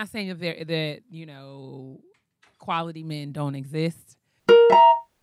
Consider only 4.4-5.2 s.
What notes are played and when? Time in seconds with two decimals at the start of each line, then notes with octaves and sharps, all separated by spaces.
4.49 A#4
4.70 E5 A#5